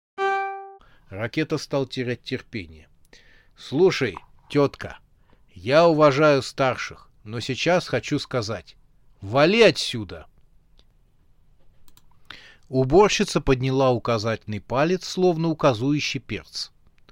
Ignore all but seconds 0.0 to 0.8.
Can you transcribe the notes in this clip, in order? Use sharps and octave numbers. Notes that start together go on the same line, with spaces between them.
G4